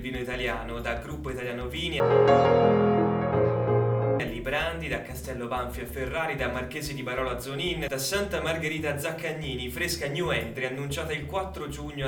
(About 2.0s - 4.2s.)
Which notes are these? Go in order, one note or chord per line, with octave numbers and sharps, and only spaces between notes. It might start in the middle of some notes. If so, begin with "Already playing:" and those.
Already playing: E1 A#4 C#5
G#4 C5
E2 C#5 F5
A#4 C#5
G#3
E3
C#5
A#1 G#4 C5
A#2 G#4 C5
C#4 G#4 C5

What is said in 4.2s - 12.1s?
a Librandi, da Castello Banfi a Ferrari, da Marchesi di Barolo a Zonin, da Santa Margherita a Zaccagnini, fresca New Entry, annunciata il 4 giugno